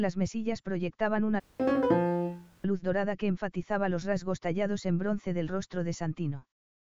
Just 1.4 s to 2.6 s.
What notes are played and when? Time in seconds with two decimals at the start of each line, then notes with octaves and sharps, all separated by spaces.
1.60 C4
1.67 C#4
1.75 C4
1.83 B4
1.90 F3